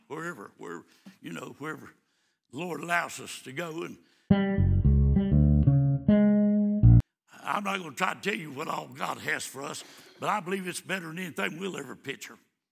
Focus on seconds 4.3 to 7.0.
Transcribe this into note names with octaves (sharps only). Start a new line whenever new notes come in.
G3
F#1
C#2
G3
D2
C#3
G#3
A#1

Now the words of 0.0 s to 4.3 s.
wherever, where, you know, wherever the Lord allows us to go. And